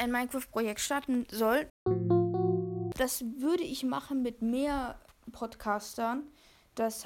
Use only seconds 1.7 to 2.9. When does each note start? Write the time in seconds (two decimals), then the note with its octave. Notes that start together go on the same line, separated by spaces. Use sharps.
1.86 A2 F3 F#4
2.10 F4
2.34 F#4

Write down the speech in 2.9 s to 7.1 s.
Das würde ich machen mit mehr Podcastern. Das